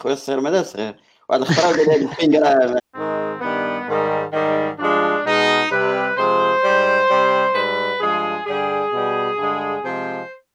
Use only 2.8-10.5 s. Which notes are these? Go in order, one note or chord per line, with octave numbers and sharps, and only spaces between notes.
G#2 D#3 G#3 C4
G2 D#3 G3 B3
G#2 D#3 G3
G#2 D#3 G3
G2 F3 G#3 D4
B2 G#3 D#4
C3 G3 B4
C3 F3 G#3 C5
G#2 G3
C3 G3
G#2 G3 B4
G2 F3 G#3 G#4
G2 D3 G3 G#4
B2 G3
G2 D3 G#3
C3 F3 G#3 C5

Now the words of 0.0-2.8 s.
خويا الصغير مازال صغير. واحد الآخر قال هاد ال ping راه